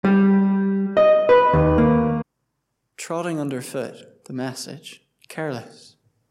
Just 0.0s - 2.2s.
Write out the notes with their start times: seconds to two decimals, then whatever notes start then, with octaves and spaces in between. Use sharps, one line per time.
0.05 G3
0.97 D#5
1.29 B4
1.53 D#2
1.78 A#3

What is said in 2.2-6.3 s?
trotting underfoot the message, careless